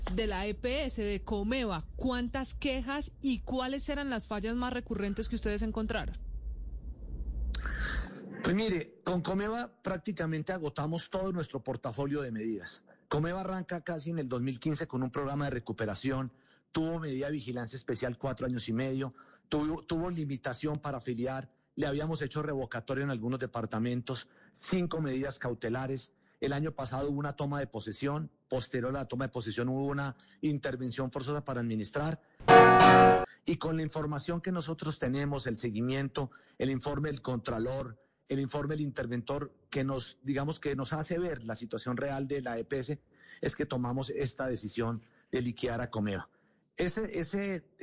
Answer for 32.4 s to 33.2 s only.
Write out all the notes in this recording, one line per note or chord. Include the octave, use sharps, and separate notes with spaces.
B2 F#3 A#3 C#4 F#4
B2 F#3 A#3 C#4 F#4